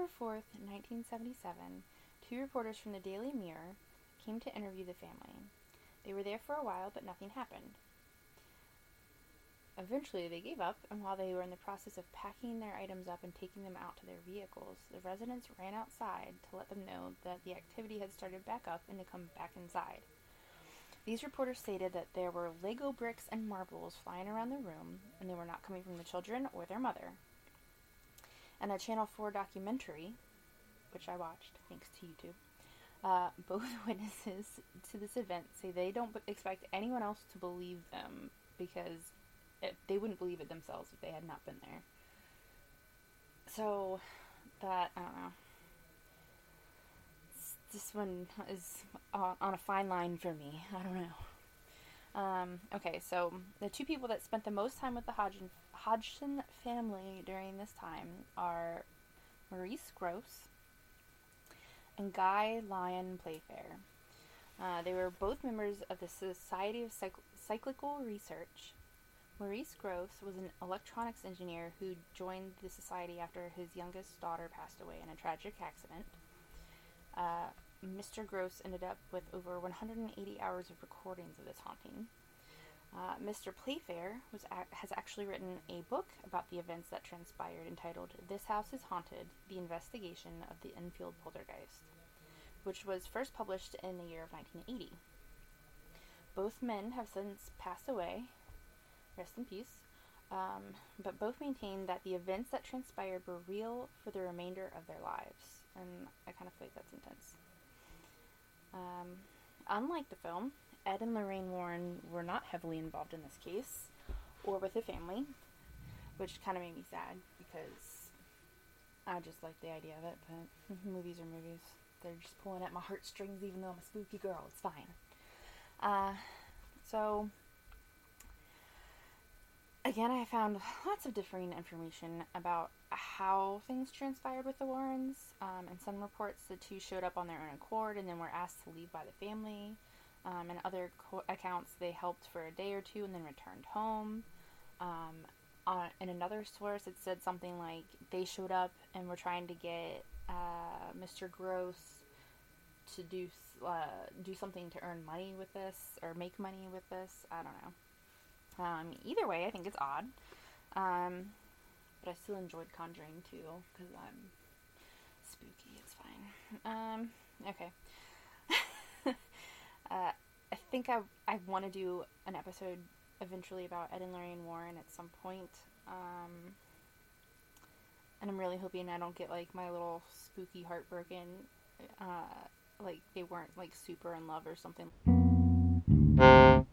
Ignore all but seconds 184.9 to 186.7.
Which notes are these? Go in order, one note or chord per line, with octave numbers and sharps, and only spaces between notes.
F2 A#3 B3
G#1 D2
C3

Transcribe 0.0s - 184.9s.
4th, 1977, two reporters from the Daily Mirror came to interview the family. They were there for a while, but nothing happened. Eventually, they gave up, and while they were in the process of packing their items up and taking them out to their vehicles, the residents ran outside to let them know that the activity had started back up and to come back inside. These reporters stated that there were Lego bricks and marbles flying around the room, and they were not coming from the children or their mother. And a Channel 4 documentary, which I watched thanks to YouTube, uh, both witnesses to this event say they don't expect anyone else to believe them because they wouldn't believe it themselves if they had not been there. So, that, I don't know. This one is on a fine line for me. I don't know. Um, okay, so the two people that spent the most time with the Hodgson, Hodgson family during this time are Maurice Grosse and Guy Lyon Playfair. Uh, they were both members of the Society of Cyc- Psychical Research. Maurice Grosse was an electronics engineer who joined the society after his youngest daughter passed away in a tragic accident. Uh, Mr. Grosse ended up with over 180 hours of recordings of this haunting. Uh, Mr. Playfair ac- has actually written a book about the events that transpired entitled This House is Haunted The Investigation of the Enfield Poltergeist, which was first published in the year of 1980. Both men have since passed away, rest in peace, um, but both maintain that the events that transpired were real for the remainder of their lives, and I kind of feel like that's intense. Um, unlike the film, Ed and Lorraine Warren were not heavily involved in this case or with the family, which kind of made me sad because I just like the idea of it, but movies are movies. They're just pulling at my heartstrings even though I'm a spooky girl. It's fine. Uh, so, again, I found lots of differing information about how things transpired with the Warrens. Um, in some reports, the two showed up on their own accord and then were asked to leave by the family. Um, in other co- accounts, they helped for a day or two and then returned home. Um, on, in another source, it said something like they showed up and were trying to get uh, Mr. Grosse to do uh, do something to earn money with this or make money with this. I don't know. Um, either way, I think it's odd. Um, but I still enjoyed Conjuring 2 because I'm spooky. It's fine. Um, okay. uh, I think I I want to do an episode eventually about Ed and Lorraine Warren at some point. Um, and I'm really hoping I don't get like my little spooky heartbroken. Uh, like they weren't like super in love or something